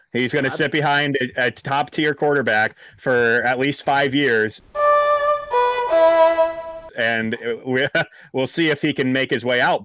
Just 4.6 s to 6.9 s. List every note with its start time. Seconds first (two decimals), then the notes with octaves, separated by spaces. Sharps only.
4.77 D5
5.52 B4
5.89 E4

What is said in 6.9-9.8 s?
and we, we'll see if he can make his way out.